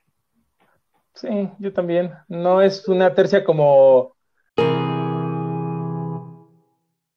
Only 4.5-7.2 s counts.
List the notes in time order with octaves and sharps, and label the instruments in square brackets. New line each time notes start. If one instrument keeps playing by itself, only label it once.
[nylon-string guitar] C3 A#4 [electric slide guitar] E3 G#4